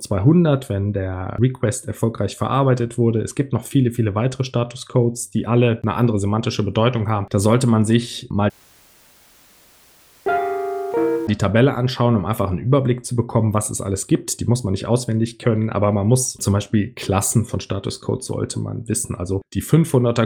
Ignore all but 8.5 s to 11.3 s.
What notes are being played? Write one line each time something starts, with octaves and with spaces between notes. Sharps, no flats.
G4 G#4 F5
E4 A#4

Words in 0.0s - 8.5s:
200, wenn der Request erfolgreich verarbeitet wurde. Es gibt noch viele, viele weitere Statuscodes, die alle eine andere semantische Bedeutung haben. Da sollte man sich mal